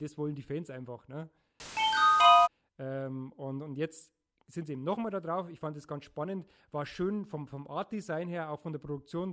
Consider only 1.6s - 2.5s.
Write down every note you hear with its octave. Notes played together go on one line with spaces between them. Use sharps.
A5 C#7 G7
D#6 F#6 G6
F5 B5 C6 D#6 D#7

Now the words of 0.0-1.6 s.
das wollen die Fans einfach. Ne?